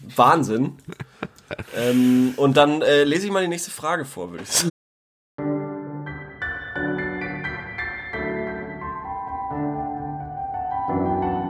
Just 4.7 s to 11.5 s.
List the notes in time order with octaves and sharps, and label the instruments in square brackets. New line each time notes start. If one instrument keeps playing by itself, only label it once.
[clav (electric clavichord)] D3 G3 D4
[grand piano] G6 B6
F#6 A6
[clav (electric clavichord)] D3 F#3 B3 D4 [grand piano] F#6 A6
[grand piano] A6 C7
B6 D7
G6 B6
A6 C7
[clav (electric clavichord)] D3 F#3 A3 E4 [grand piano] G6 B6
[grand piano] G6 B6
A5 C6
G5 B5
G5 B5
[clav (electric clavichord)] D3 A3 D4 [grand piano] F#5 A5
[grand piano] G5
G5
F#5
G5
F#5 A5
G5 B5
[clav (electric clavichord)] F#2 E3 B3 D4
[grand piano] G5
F#5 A5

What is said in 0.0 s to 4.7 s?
Wahnsinn. Ähm, und dann äh, lese ich mal die nächste Frage vor, würde ich sagen.